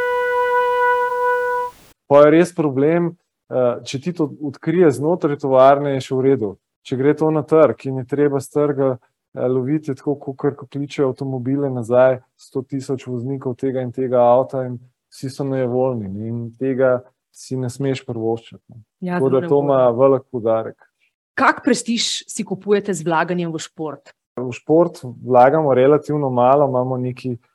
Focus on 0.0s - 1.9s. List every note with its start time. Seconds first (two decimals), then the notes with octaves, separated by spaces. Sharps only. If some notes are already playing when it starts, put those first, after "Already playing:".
Already playing: B4
1.10 B4